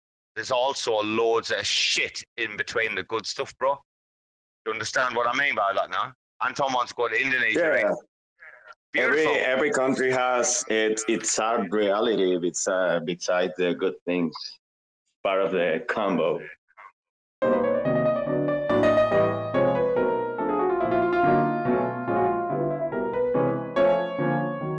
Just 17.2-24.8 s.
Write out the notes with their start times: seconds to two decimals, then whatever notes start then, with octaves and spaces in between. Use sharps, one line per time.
17.42 B2 G3 A#3 D#4 C5
17.53 B4
17.64 C#5
17.74 D5
17.85 C3 D#3 F#3 A#3 D#5
17.95 D#5
18.05 D#5
18.16 D5
18.27 D3 F#3 B3 D4 D5
18.48 D5
18.69 A2 F#3 A#3 D4 D5
18.83 D#5
18.97 D#5
19.11 A2 E3 G3 D#5
19.54 C3 F3 G#3 C4 C#5
19.75 B4
19.96 B2 F#3 A3 C4 D#4 A#4
20.38 F3 A3 D4 A4
20.49 G#4
20.59 F#4
20.69 F4
20.80 A#2 F3 A#3 E4
20.91 F4
21.02 F4
21.13 F4
21.23 D3 F#3 A#3 D#4
21.65 B2 F#3 A3 C#4
22.07 A#2 F3 G#3 C#4 F4
22.16 F#4
22.24 F4
22.50 D3 G3 B3 E4
22.60 F4
22.70 E4
22.81 E4
22.92 B2 G3 B3 A#4
23.13 B4
23.34 C3 E3 G#3 C#4
23.76 F3 A3 C#4 C#5
24.18 D3 F3 A#3 C#4
24.61 D#3 F#3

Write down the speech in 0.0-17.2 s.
there's also loads of shit in between the good stuff, bro. You understand what I mean by that now? Anton wants to go to Indonesia. Yeah. Right? Every Beautiful. every country has its its sad reality beside beside the good things. Part of the combo.